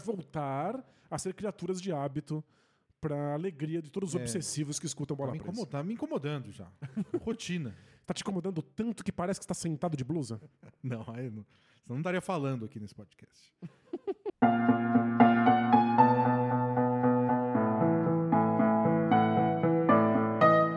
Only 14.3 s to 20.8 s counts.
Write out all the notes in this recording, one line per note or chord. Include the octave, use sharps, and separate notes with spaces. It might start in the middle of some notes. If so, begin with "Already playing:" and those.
A#2 F5
A#2
A#2
A#2 F5
A#2 F#5
A#2 G#5
B2 A5
B2
B2
B2
B2
B2
A2
E3
E3
A2 G#5
A2
E3
A2 F#5
E3
E3
A2 D5
A2
E3 D#5